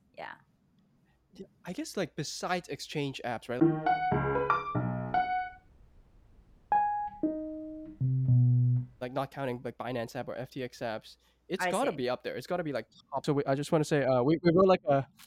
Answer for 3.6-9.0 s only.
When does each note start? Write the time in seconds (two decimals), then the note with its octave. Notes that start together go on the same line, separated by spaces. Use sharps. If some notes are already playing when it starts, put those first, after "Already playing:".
3.61 D#3
3.86 F#5
4.11 C#2
4.35 B4
4.50 D6
4.75 B1
5.14 F#5
6.72 G#5
7.23 D#4
8.01 C3
8.28 B2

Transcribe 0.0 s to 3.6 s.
Yeah. I guess like besides exchange apps, right?